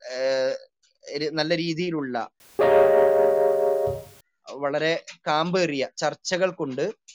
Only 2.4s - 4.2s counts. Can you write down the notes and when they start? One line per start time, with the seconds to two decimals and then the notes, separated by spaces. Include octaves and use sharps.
2.59 G4 G#4 C#5 D#5 F5 A#5